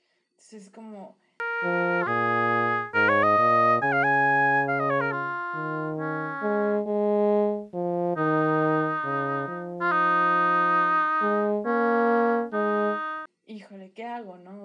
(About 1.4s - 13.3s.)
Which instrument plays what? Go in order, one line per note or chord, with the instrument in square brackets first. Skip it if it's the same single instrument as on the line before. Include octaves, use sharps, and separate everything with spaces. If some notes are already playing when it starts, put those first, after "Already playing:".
Already playing: [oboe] A#4
[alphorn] F3
[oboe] F4
[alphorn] A#2 [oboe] G#4
[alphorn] G#2 [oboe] A#4
[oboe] C#5
D#5
[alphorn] A#2
[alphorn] C#3 [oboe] G#5
[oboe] F5
G#5
F5
D#5
C#5
A#4
F4
[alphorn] D#3
[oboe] C#4
[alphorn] G#3
G#3
F3
[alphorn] D#3 [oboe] D#4
[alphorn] C#3
F3
[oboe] F4
D#4
[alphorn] G#3
[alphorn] A#3 [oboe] C#4
[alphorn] G#3 [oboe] D#4